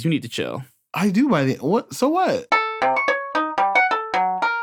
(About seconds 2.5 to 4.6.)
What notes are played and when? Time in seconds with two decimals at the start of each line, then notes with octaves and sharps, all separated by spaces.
2.52 A4
2.82 C3
2.96 C#6
3.08 C#5
3.35 D#4
3.58 G3
3.75 F#5
3.91 A4
4.14 F#3
4.42 A#4